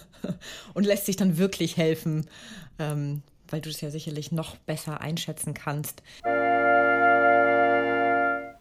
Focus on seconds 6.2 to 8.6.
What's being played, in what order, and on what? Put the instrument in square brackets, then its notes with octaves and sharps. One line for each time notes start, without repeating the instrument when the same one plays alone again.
[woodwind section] A#2 C#4 D5 F5